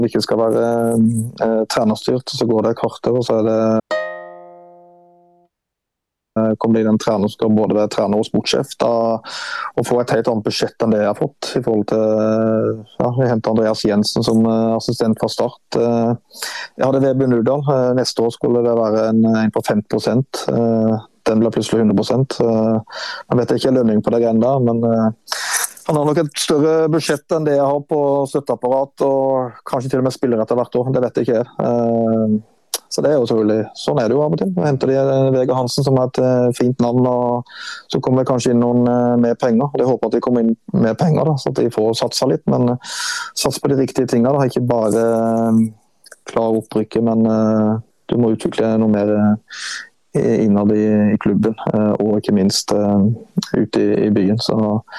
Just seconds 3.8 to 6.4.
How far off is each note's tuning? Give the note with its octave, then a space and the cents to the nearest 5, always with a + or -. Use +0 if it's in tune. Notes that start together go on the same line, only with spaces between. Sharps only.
F3 +0 D#5 +0